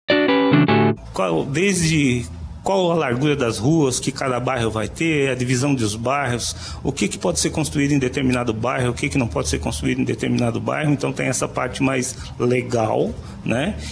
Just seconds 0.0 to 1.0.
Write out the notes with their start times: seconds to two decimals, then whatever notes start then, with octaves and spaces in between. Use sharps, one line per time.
0.10 D4 F#4 D5
0.28 C#4 G4 B4
0.51 C#3 E3 F#3 A3 C#4 D4
0.68 A2 D3 A3 F#4 G4 G#5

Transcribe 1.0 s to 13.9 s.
qual, desde qual a largura das ruas que cada bairro vai ter, a divisão dos bairros, o que, que pode ser construído em determinado bairro, o que, que não pode ser construído em determinado bairro. Então tem essa parte mais legal, né?